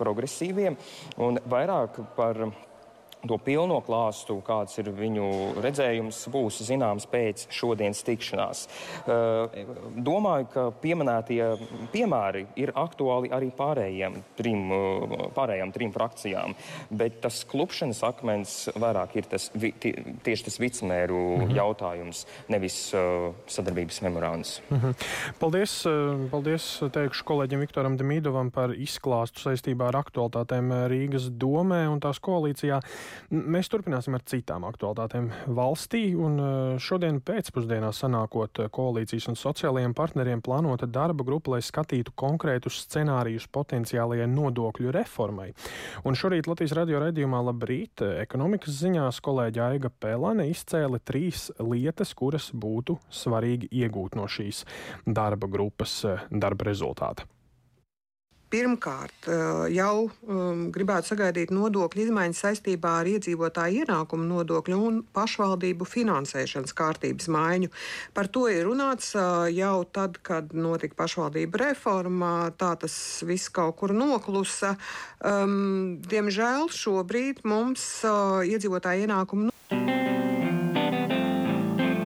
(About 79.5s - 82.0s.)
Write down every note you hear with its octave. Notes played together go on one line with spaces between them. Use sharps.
B2 G3
C4
B2 G3
E2 D3 F3
E2 C3 G3 B3 D4
B3
G2 F3 A3 C4
A2 E3 G3
G2 F3 A3 C4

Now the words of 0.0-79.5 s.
progresīviem, un vairāk par to pilno klāstu, kāds ir viņu redzējums, būs zināms pēc šodienas tikšanās. Eh, domāju, ka pieminētie piemēri ir aktuāli arī pārējiem trim, eh, pārējām trim frakcijām, bet tas klupšanas akmens vairāk ir tas, tieši tas vicemēru mm -hmm. jautājums, nevis uh, sadarbības memorands. Mm -hmm. Paldies, paldies teikšu kolēģim Viktoram Demīdovam par izklāstu saistībā ar aktualitātēm Rīgas domē un tās koalīcijā. Mēs turpināsim ar citām aktualitātēm valstī, un e, šodien pēcpusdienā sanākot koalīcijas un sociālajiem partneriem plānota darba grupa, lai skatītu konkrētus scenārijus potenciālajai nodokļu reformai. Un šorīt Latvijas radio raidījumā Labrīt ekonomikas ziņās kolēģa Aiga Pēlane izcēla trīs lietas, kuras būtu svarīgi iegūt no šīs darba grupas e, darba rezultāta. Pirmkārt, eh, jau um, gribētu sagaidīt nodokļu izmaiņas saistībā ar iedzīvotāju ienākumu nodokļu un pašvaldību finansēšanas kārtības maiņu. Par to ir runāts uh, jau tad, kad notika pašvaldība reforma. Tā tas viss kaut kur noklusa. Um, diemžēl šobrīd mums uh, iedzīvotāju ienākumu